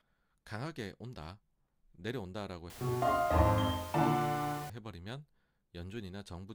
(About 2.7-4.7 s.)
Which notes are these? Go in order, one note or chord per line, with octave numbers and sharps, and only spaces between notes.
B2
D#5 F5 C6
G#1 F2 D#5 A5 C6
G7
A#2 D3 D4